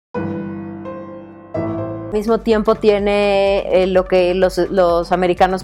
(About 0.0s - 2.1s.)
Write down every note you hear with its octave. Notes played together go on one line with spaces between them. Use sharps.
G1 G2 E3 B4
C5
A1 A2 E3 G3 E5
C5